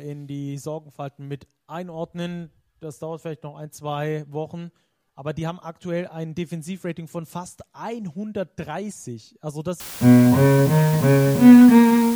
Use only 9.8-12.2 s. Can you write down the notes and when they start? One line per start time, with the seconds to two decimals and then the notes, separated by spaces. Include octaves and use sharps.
10.02 B2
10.35 C#3
10.69 D#3
11.03 C#3
11.38 B3
11.71 A#3